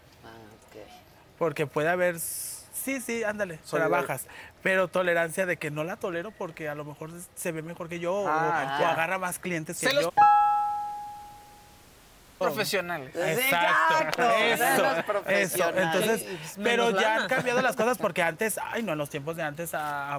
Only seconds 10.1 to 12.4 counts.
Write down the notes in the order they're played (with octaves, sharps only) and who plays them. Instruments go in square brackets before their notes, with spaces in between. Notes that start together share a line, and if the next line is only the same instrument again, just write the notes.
[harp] G#5 E6